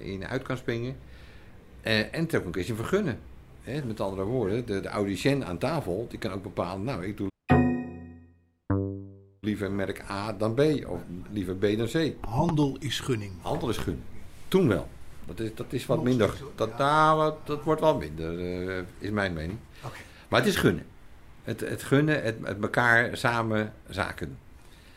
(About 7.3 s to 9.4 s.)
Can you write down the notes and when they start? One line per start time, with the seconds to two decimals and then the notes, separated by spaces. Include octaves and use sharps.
7.49 F2 C#3 F3 B3 A#6 D#7
8.70 G2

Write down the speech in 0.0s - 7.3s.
in uit kan springen. en het ook een keertje vergunnen. He, met andere woorden, de, de aan tafel, die kan ook bepalen, nou, ik doe